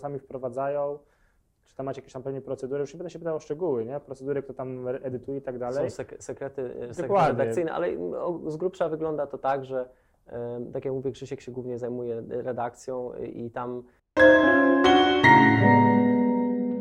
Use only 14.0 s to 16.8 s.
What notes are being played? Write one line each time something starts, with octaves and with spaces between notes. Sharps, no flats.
D#4 C5 E5 G#6
C#4 F4
D4 F#4 G7
A2 C#3 A#5 A#6 C7
G3 G#3 B3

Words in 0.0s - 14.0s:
sami wprowadzają. Czy tam macie jakieś tam pewnie procedury? Już nie będę się pytał o szczegóły, nie? Procedury, kto tam edytuje i tak dalej. Są sek- sekrety, e, sekrety redakcyjne, ale z grubsza wygląda to tak, że e, tak jak mówię, Krzysiek się głównie zajmuje redakcją i tam